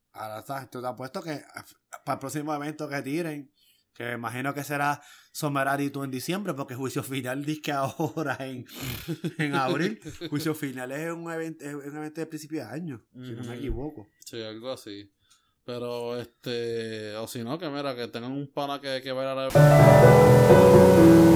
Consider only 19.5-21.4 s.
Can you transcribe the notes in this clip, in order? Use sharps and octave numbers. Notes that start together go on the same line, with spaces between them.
D3 D5
E5
E1
D5
E1 B4
E1
F#2 B4
F#2
E3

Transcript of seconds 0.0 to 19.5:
Ahora está, te apuesto que para el próximo evento que tiren, que me imagino que será Somerari tú en diciembre, porque juicio final dice que ahora en, en abril. juicio final es un evento, es un evento de principio de año, si no me equivoco. Sí, algo así. Pero, este, o si no, que mira, que tengan un pana que, que vaya al